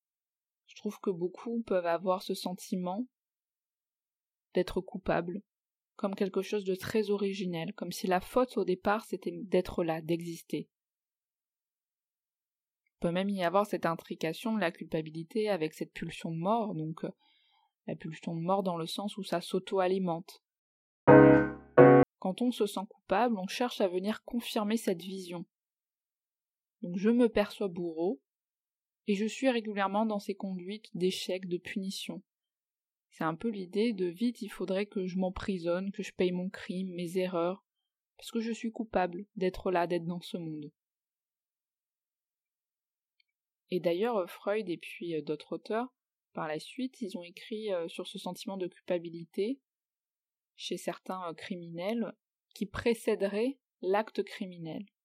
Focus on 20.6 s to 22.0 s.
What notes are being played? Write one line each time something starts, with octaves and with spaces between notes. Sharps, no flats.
C#2 C#3 G#3 B3 D#4
C#3 B3 F#4 D#5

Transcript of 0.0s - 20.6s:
Trouve que beaucoup peuvent avoir ce sentiment d'être coupable, comme quelque chose de très originel, comme si la faute au départ c'était d'être là, d'exister. Il peut même y avoir cette intrication de la culpabilité avec cette pulsion de mort, donc euh, la pulsion de mort dans le sens où ça s'auto-alimente.